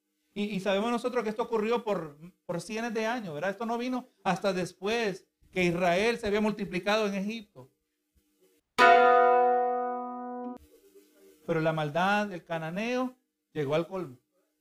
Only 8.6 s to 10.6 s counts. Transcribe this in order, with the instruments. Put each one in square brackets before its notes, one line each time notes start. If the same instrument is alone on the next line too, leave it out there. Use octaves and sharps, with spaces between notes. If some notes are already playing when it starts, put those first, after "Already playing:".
[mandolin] B3 F#4 F5